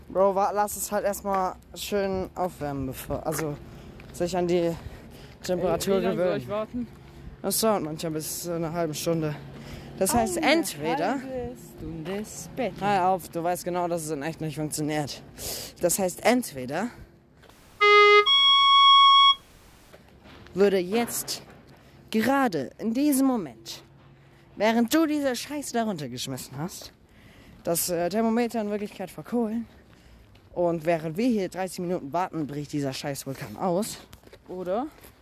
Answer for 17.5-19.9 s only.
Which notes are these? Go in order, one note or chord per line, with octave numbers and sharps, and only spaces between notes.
G#4
C#6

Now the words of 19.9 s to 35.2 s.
würde jetzt, gerade in diesem Moment, während du diese Scheiße darunter geschmissen hast, das äh, Thermometer in Wirklichkeit verkohlen und während wir hier 30 Minuten warten, bricht dieser scheiß Vulkan aus. Oder?